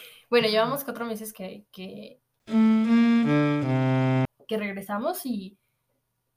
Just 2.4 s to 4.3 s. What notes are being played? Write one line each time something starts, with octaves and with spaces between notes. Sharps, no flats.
A3
A#3
D3
C3